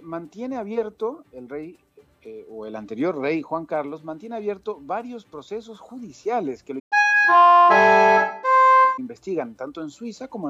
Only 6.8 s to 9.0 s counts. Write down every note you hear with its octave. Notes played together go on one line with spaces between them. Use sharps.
G#5
F4
G3 A4 E5 G#5
C5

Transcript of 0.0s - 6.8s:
mantiene abierto el rey eh, o el anterior rey Juan Carlos mantiene abierto varios procesos judiciales que lo